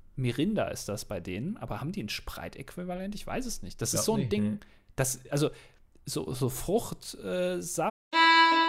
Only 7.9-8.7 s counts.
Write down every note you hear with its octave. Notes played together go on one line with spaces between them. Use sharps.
E4